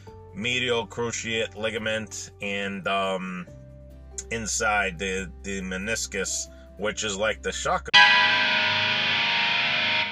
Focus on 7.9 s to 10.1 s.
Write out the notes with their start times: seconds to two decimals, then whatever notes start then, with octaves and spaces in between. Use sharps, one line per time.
7.94 G#3 A#3 G#5 B5 G6